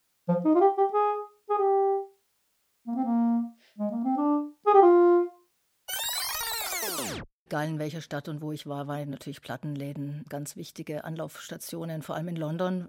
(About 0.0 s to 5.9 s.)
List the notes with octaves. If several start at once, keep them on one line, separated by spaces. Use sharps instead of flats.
F3
D#4
F4
G4
G4
G#4
G#4
G4
A#3
C4
A#3
G#3
A#3
C4
D4
G#4
G4
F4